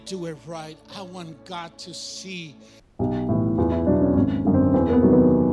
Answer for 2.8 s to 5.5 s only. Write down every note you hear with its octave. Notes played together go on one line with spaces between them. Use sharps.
B1 G4
A2 E3
E2 F4
E4
B2 F#3 D4
C#4
G#1 C#4
F#2 D3
C4
E2 C4
A#3
B3
C3 D#3 F#3
B3